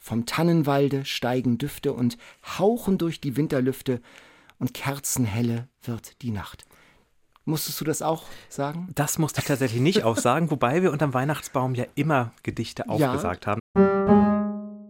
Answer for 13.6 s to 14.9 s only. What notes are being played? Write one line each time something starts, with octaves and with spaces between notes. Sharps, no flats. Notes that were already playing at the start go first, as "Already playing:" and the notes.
G3
G#3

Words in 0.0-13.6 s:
Vom Tannenwalde steigen Düfte und hauchen durch die Winterlüfte und kerzenhelle wird die Nacht. Musstest du das auch sagen? Das musste ich tatsächlich nicht aufsagen, wobei wir unterm Weihnachtsbaum ja immer Gedichte aufgesagt haben.